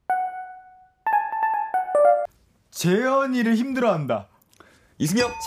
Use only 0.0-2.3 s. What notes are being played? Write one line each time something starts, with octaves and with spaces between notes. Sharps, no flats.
F#5
A5
G#5
A5
A5
G#5
F#5
D5
F5